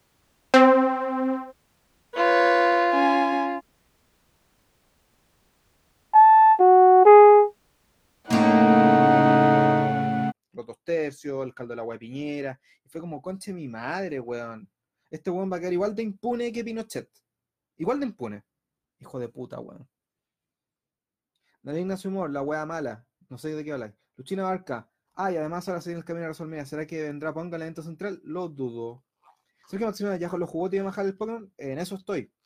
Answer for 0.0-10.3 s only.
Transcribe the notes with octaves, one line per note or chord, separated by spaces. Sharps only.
C4
F4 B4 C#5
C#4 G#5
A5
F#4
G#4
A2 C#3 A3 A#3 D#4 F#5